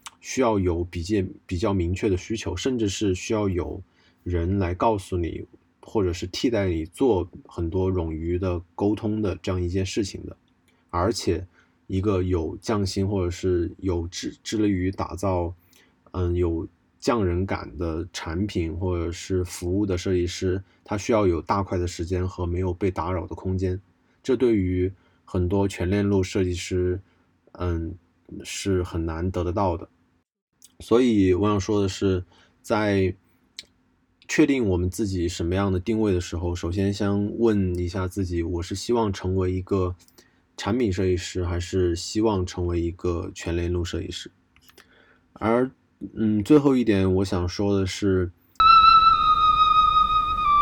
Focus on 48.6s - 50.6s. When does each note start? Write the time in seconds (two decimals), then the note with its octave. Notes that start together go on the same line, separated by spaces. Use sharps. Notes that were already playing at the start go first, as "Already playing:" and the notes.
Already playing: E6
49.12 D#6
50.35 D#6
50.44 D6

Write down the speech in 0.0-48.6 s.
需要有比较比较明确的需求，甚至是需要有人来告诉你。或者是替代你做很多冗余的沟通的这样一件事情的，而且一个有匠心或者是有致致力于打造，嗯，有匠人感的产品或者是服务的设计师，他需要有大块的时间和没有被打扰的空间。这对于很多全链路设计师，嗯，是很难得得到的。所以我想说的是，在。确定我们自己什么样的定位的时候，首先先问一下自己：我是希望成为一个产品设计师，还是希望成为一个全链路设计师？而嗯，最后一点我想说的是，